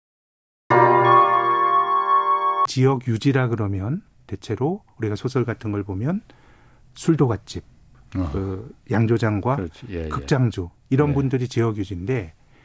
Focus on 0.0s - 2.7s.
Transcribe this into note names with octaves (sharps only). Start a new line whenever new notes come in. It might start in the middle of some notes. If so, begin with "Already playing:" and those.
B2 G3 A#3 F4
C#6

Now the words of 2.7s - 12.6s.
지역 유지라 그러면 대체로 우리가 소설 같은 걸 보면 술도갓집 어. 그 양조장과 예, 예, 극장주 이런 예. 분들이 지역 유지인데